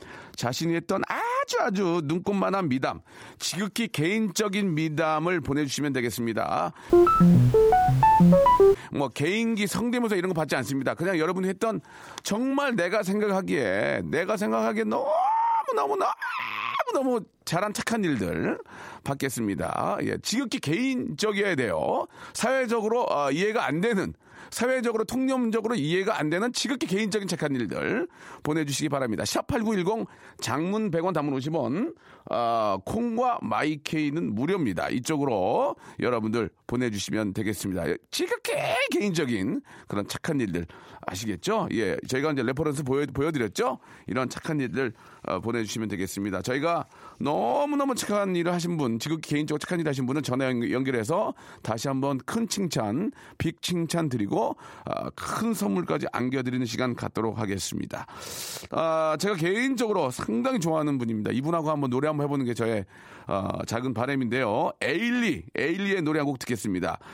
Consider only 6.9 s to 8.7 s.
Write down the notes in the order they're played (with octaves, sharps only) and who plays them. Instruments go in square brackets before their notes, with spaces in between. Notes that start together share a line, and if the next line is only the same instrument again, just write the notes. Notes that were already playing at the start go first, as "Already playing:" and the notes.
[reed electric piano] F4
E6
F3
B2
A4
F#5
C3
A5
F3
C#5
B5
G4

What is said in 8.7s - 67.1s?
뭐 개인기 성대모사 이런 거 받지 않습니다. 그냥 여러분이 했던 정말 내가 생각하기에 내가 생각하기에 너무 너무 너무 너무 잘한 착한 일들 받겠습니다. 예, 지극히 개인적이어야 돼요. 사회적으로 어, 이해가 안 되는 사회적으로 통념적으로 이해가 안 되는 지극히 개인적인 착한 일들 보내주시기 바랍니다. 샵8910 장문 100원 단문 50원 어, 콩과 마이케이는 무료입니다. 이쪽으로 여러분들 보내주시면 되겠습니다. 지극히 개인적인 그런 착한 일들 아시겠죠? 예, 저희가 이제 reference 보여, 보여드렸죠? 이런 착한 일들 어, 보내주시면 되겠습니다. 저희가 너무 너무너무 착한 일을 하신 분, 지극히 개인적으로 착한 일을 하신 분은 전화 연- 연결해서 다시 한번 큰 칭찬, 빅 칭찬 드리고, 아, 큰 선물까지 안겨드리는 시간 갖도록 하겠습니다. 아, 제가 개인적으로 상당히 좋아하는 분입니다. 이분하고 한번 노래 한번 해보는 게 저의 아, 작은 바람인데요. 에일리, 에일리의 노래 한 곡 듣겠습니다.